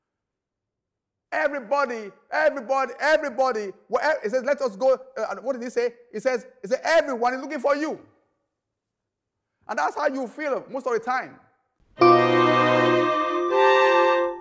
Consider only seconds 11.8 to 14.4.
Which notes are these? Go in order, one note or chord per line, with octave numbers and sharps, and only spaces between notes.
B2 D#4 F4 C5 D#5 D6
G4 C5 A5 A#5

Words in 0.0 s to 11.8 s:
Everybody, everybody, everybody. It says, let us go. Uh, what did he say? He says, he said, everyone is looking for you. And that's how you feel most of the time.